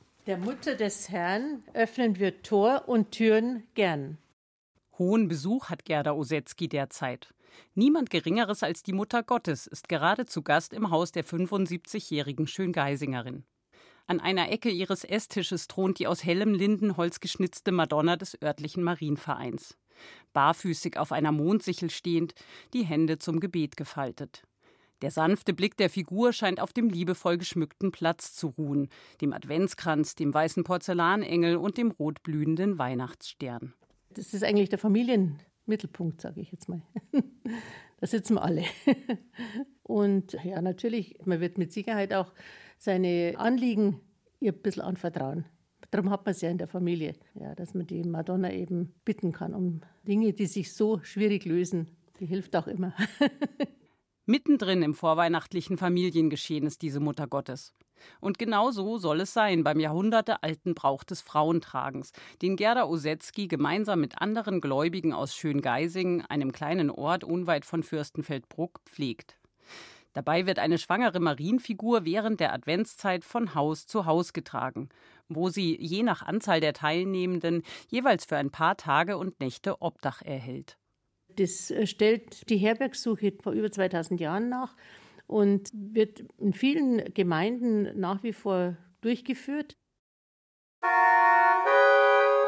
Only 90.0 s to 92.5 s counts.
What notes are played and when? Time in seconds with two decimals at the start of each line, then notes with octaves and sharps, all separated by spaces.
90.83 F4 F#4 A#4
91.66 G#4 B4 C#5 G5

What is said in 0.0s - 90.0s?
Der Mutter des Herrn öffnen wir Tor und Türen gern. Hohen Besuch hat Gerda Osetzky derzeit. Niemand Geringeres als die Mutter Gottes ist gerade zu Gast im Haus der 75-jährigen Schöngeisingerin. An einer Ecke ihres Esstisches thront die aus hellem Lindenholz geschnitzte Madonna des örtlichen Marienvereins. Barfüßig auf einer Mondsichel stehend, die Hände zum Gebet gefaltet. Der sanfte Blick der Figur scheint auf dem liebevoll geschmückten Platz zu ruhen, dem Adventskranz, dem weißen Porzellanengel und dem rotblühenden Weihnachtsstern. Das ist eigentlich der Familienmittelpunkt, sage ich jetzt mal. da sitzen wir alle. Und ja, natürlich, man wird mit Sicherheit auch seine Anliegen ihr ein bisschen anvertrauen. Darum hat man es ja in der Familie, ja, dass man die Madonna eben bitten kann um Dinge, die sich so schwierig lösen. Die hilft auch immer. Mittendrin im vorweihnachtlichen Familiengeschehen ist diese Mutter Gottes. Und genau so soll es sein beim jahrhundertealten Brauch des Frauentragens, den Gerda Osetzky gemeinsam mit anderen Gläubigen aus Schöngeising, einem kleinen Ort unweit von Fürstenfeldbruck, pflegt. Dabei wird eine schwangere Marienfigur während der Adventszeit von Haus zu Haus getragen, wo sie je nach Anzahl der Teilnehmenden jeweils für ein paar Tage und Nächte Obdach erhält. Das äh, stellt die Herbergssuche vor über 2000 Jahren nach und wird in vielen Gemeinden nach wie vor durchgeführt.